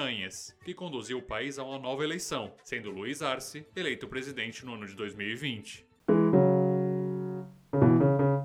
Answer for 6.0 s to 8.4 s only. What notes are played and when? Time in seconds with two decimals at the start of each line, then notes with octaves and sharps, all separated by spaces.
6.08 E3 G#3
6.33 C#3 F#3
7.73 C#3
7.81 B2 E3
8.00 C#3
8.19 C#3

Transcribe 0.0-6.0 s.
Anhes, que conduziu o país a uma nova eleição, sendo Luiz Arce eleito presidente no ano de 2020.